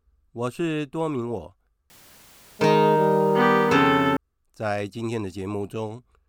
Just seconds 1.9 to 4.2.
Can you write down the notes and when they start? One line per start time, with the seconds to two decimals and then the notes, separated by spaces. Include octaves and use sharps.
2.61 D#3 G#3 D#4 A#4
2.98 G3
3.35 B3 G4
3.71 F2 C#3 G4 A4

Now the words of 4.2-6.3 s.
在今天的节目中，